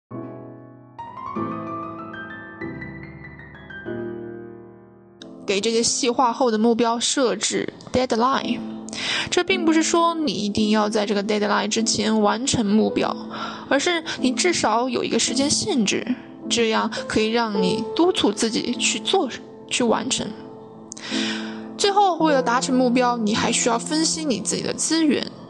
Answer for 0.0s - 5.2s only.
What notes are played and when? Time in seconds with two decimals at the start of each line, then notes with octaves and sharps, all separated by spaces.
0.11 B2 G#3 C#4 E4 C#6
0.99 A#5
1.07 B5
1.17 C6
1.26 C#6
1.35 A2 E3 A3 C4 E4 D6
1.51 D#6
1.67 D6
1.83 D#6
1.99 E6
2.13 G6
2.30 A6
2.61 D2 C3 E3 G3 B6
2.81 B6
3.03 C7
3.24 B6
3.39 A#6
3.55 G#6
3.70 G6
3.86 A#2 G3 A#3 D#4 F#6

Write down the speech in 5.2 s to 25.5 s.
给这些细化后的目标设置 deadline。这并不是说你一定要在这个 deadline 之前完成目标，而是你至少有一个时间限制，这样可以让你督促自己去做。去完成。最后，为了达成目标，你还需要分析你自己的资源，